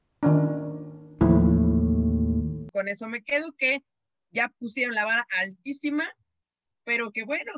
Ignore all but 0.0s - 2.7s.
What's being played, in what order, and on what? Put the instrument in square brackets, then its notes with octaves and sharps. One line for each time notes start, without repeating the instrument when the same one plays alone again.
[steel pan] D#3 C#4 D4
[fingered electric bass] D#2 A2 [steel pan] E3 F3 E4